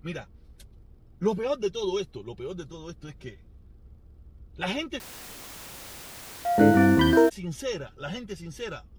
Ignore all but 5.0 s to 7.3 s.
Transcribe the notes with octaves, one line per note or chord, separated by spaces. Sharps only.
F5
G#2 D3 E4 F#6
G2 C4 E4
D#2 B5 G6
E4 A#4 E5 G6